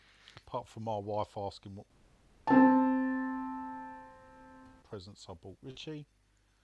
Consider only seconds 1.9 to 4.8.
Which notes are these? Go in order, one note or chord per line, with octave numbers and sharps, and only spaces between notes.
C4 A5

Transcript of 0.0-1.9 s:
Apart from my wife asking what